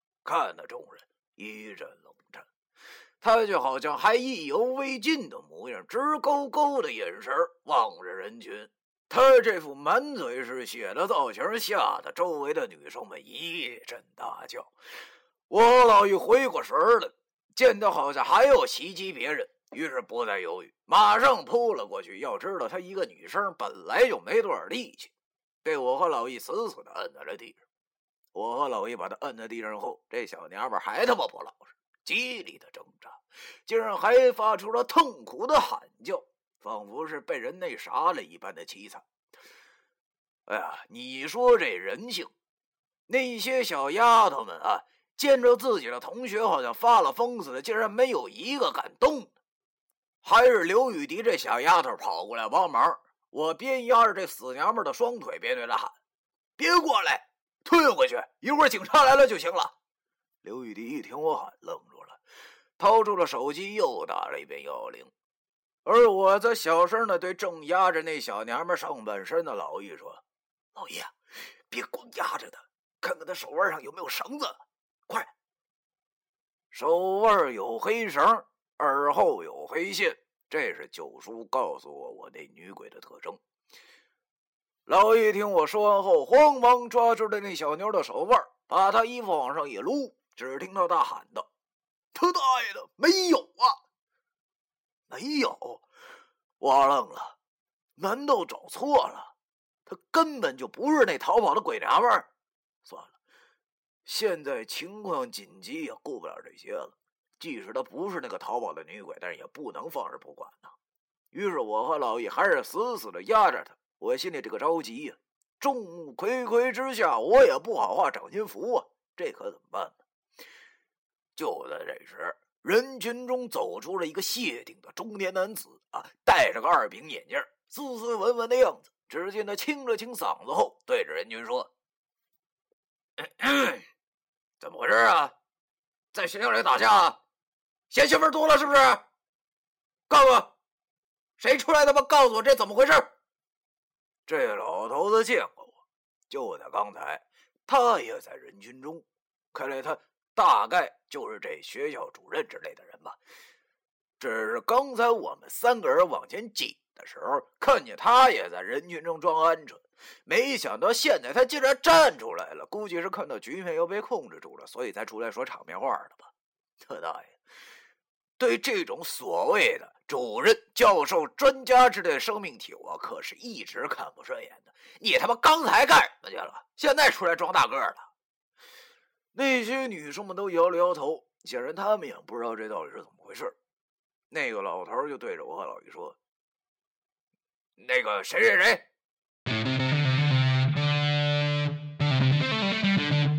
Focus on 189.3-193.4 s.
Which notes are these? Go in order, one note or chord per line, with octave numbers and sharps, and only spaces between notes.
C3
A2
C3
C3
D3
C3
D3
C3
D3
D3
C3
C3
D3
C4
A3
G3
A3
G3
D3
D3